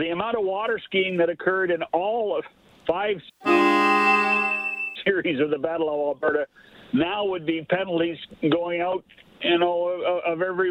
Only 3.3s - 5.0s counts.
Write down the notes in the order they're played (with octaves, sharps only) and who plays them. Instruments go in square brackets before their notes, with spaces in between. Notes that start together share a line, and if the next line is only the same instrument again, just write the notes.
[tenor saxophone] G#3 [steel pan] D4 F4 D#6 [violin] G4 [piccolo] E7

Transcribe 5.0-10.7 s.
series of the Battle of Alberta now would be penalties going out, you know, of every